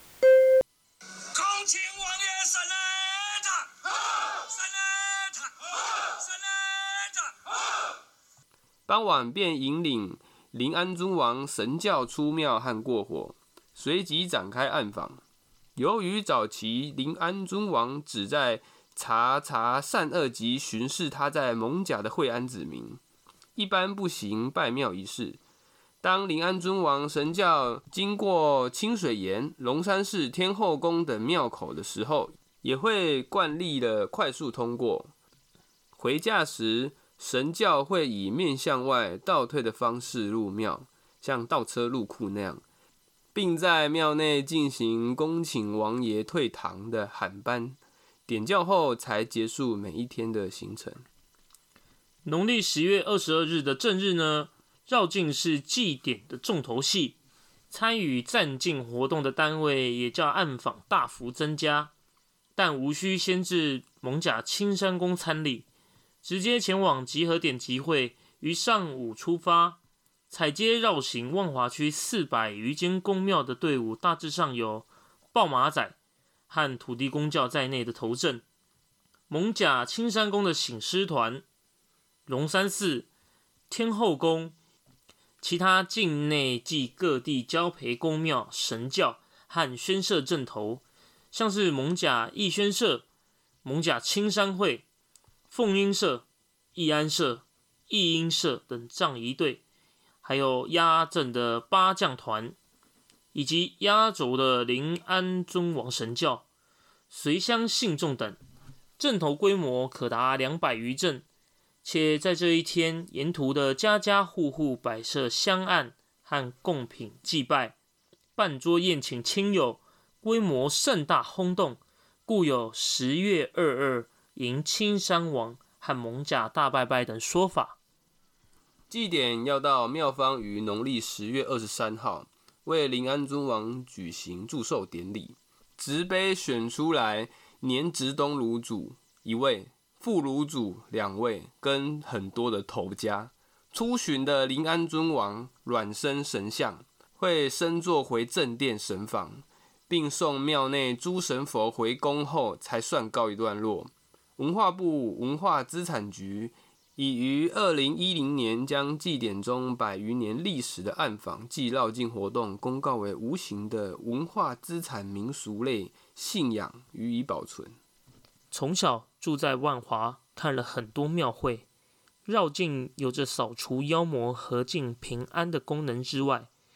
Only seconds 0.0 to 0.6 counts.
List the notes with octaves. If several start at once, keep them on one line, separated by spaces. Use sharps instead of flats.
C5